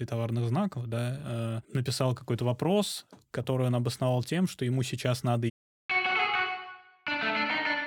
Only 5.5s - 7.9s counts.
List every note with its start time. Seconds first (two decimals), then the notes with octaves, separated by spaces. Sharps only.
5.91 F#4
6.06 F#4
6.16 A4
6.20 G#4
6.35 F#4
7.08 D4
7.23 A3
7.36 D4
7.51 D#4
7.66 D4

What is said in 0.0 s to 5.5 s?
товарных знаков, да, э, написал какой-то вопрос, который он обосновал тем, что ему сейчас надо